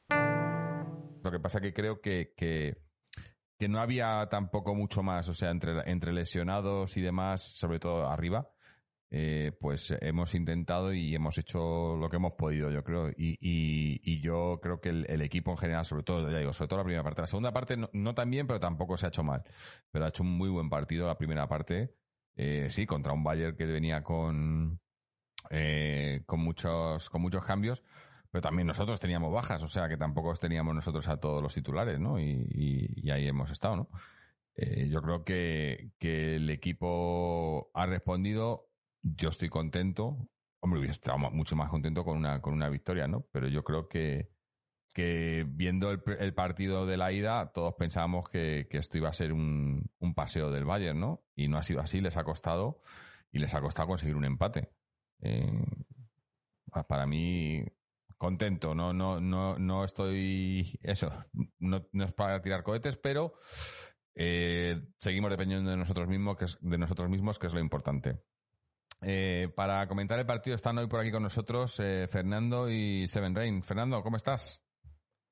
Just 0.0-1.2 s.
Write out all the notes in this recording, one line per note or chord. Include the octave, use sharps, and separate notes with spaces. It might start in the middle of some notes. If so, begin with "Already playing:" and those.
A#2 D3 E3 D4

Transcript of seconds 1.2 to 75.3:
Lo que pasa que creo que, que, que no había tampoco mucho más. O sea, entre, entre lesionados y demás, sobre todo arriba, eh, pues hemos intentado y hemos hecho lo que hemos podido, yo creo. Y, y, yo creo que el, el equipo en general, sobre todo, ya digo, sobre todo la primera parte. La segunda parte no, no tan bien, pero tampoco se ha hecho mal. Pero ha hecho un muy buen partido la primera parte. Eh, sí, contra un Bayern que venía con, eh, con muchos, con muchos cambios. Pero también nosotros teníamos bajas, o sea que tampoco teníamos nosotros a todos los titulares, ¿no? Y, ahí hemos estado, ¿no? Eh, yo creo que, que el equipo ha respondido. Yo estoy contento. Hombre, hubiese estado mucho más contento con una, con una victoria, ¿no? Pero yo creo que, que viendo el, el partido de la ida, todos pensábamos que, que esto iba a ser un, un paseo del Bayern, ¿no? Y no ha sido así, les ha costado, y les ha costado conseguir un empate. Eh, para mí, contento, no, no, no, no estoy, eso, no, es para tirar cohetes, pero eh, seguimos dependiendo de nosotros mismos, que es, de nosotros mismos, que es lo importante. Eh, para comentar el partido están hoy por aquí con nosotros eh, Fernando y Seven Rain. Fernando, ¿cómo estás?